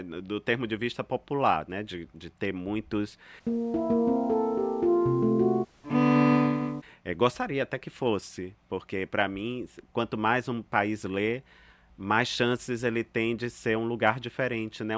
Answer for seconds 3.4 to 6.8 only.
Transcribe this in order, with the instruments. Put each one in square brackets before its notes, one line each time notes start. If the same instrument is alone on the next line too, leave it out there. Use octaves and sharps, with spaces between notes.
[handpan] A#3
E4
A#3
C4
A4
G4
F4
C3
A3
F#4
[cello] D3 B3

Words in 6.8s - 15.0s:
É, gostaria até que fosse, porque para mim, quanto mais um país lê, mais chances ele tem de ser um lugar diferente, né?